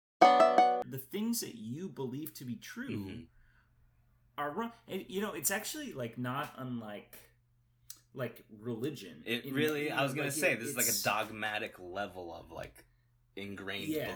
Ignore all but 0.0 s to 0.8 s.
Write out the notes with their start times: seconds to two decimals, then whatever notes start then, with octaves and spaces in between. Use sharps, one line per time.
0.21 F#3 B3 D4 F#5
0.40 E5
0.58 F#5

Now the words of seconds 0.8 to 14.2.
the things that you believe to be true, Mhm. are wrong. And you know, it's actually like not unlike like religion. It In- really. you I was gonna like, say it- this is like a dogmatic level of like ingrained Yeah.